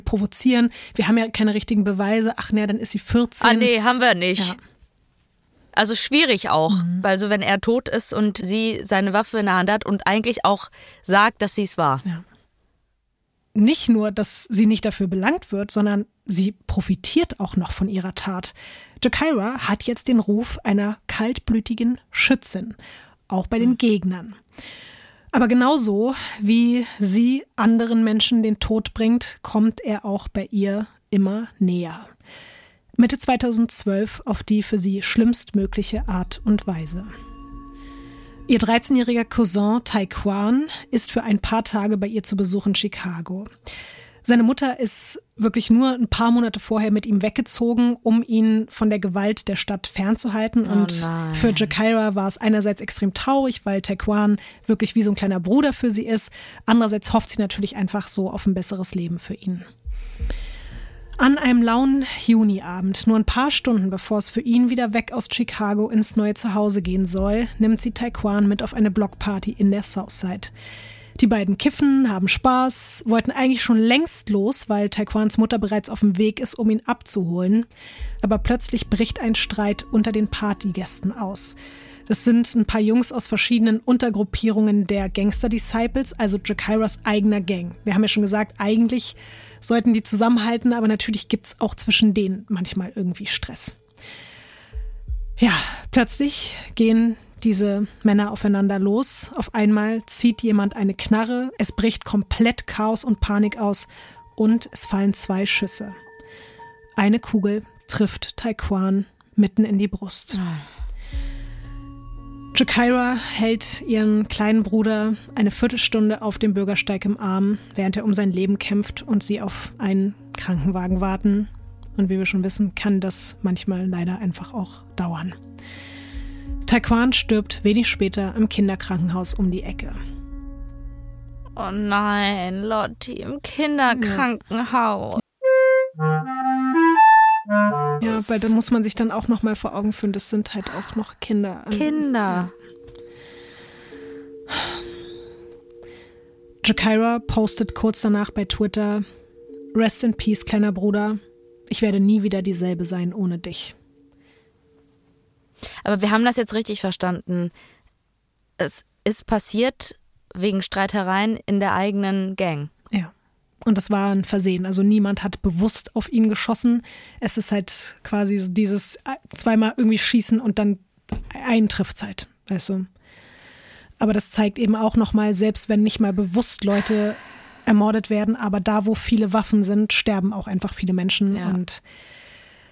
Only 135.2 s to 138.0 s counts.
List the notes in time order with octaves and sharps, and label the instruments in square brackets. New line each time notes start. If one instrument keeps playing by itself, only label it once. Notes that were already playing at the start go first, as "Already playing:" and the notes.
[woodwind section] C5
D#3
C4
C4
E4
A5
G#3
D3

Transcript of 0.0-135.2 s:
provozieren. Wir haben ja keine richtigen Beweise. Ach nee, dann ist sie 14. Ah nee, haben wir nicht. Ja. Also schwierig auch, mhm. weil so wenn er tot ist und sie seine Waffe in der Hand hat und eigentlich auch sagt, dass sie es war. Ja. Nicht nur, dass sie nicht dafür belangt wird, sondern sie profitiert auch noch von ihrer Tat. Jakira hat jetzt den Ruf einer kaltblütigen Schützin, auch bei den Gegnern. Aber genauso wie sie anderen Menschen den Tod bringt, kommt er auch bei ihr immer näher. Mitte 2012 auf die für sie schlimmstmögliche Art und Weise. Ihr 13-jähriger Cousin Taekwon ist für ein paar Tage bei ihr zu Besuch in Chicago. Seine Mutter ist wirklich nur ein paar Monate vorher mit ihm weggezogen, um ihn von der Gewalt der Stadt fernzuhalten. Oh und nein. für Jakira war es einerseits extrem traurig, weil Taekwon wirklich wie so ein kleiner Bruder für sie ist. Andererseits hofft sie natürlich einfach so auf ein besseres Leben für ihn. An einem lauen Juniabend, nur ein paar Stunden bevor es für ihn wieder weg aus Chicago ins neue Zuhause gehen soll, nimmt sie Taekwon mit auf eine Blockparty in der Southside. Die beiden kiffen, haben Spaß, wollten eigentlich schon längst los, weil Taekwons Mutter bereits auf dem Weg ist, um ihn abzuholen. Aber plötzlich bricht ein Streit unter den Partygästen aus. Das sind ein paar Jungs aus verschiedenen Untergruppierungen der Gangster Disciples, also Jakiras eigener Gang. Wir haben ja schon gesagt, eigentlich sollten die zusammenhalten, aber natürlich gibt's auch zwischen denen manchmal irgendwie Stress. Ja, plötzlich gehen diese Männer aufeinander los. Auf einmal zieht jemand eine Knarre, es bricht komplett Chaos und Panik aus und es fallen zwei Schüsse. Eine Kugel trifft Taekwon mitten in die Brust. Jakira hält ihren kleinen Bruder eine Viertelstunde auf dem Bürgersteig im Arm, während er um sein Leben kämpft und sie auf einen Krankenwagen warten. Und wie wir schon wissen, kann das manchmal leider einfach auch dauern. Taekwon stirbt wenig später im Kinderkrankenhaus um die Ecke. Oh nein, Lotti im Kinderkrankenhaus.